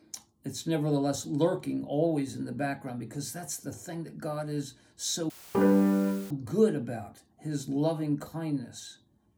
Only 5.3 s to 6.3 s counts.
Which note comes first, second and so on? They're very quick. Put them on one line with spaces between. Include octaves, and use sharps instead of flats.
G3 D4 B4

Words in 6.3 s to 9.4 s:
good about his loving kindness.